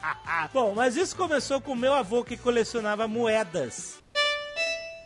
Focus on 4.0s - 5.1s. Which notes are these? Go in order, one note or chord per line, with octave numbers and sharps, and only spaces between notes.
D5
E5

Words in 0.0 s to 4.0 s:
Bom, mas isso começou com meu avô que colecionava moedas.